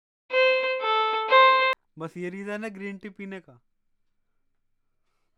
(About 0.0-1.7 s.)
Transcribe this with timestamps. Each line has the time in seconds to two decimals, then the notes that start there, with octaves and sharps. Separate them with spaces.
0.32 C5
0.81 A4
1.30 C5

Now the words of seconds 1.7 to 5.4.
बस ये रीजन है ग्रीन टी पीने का।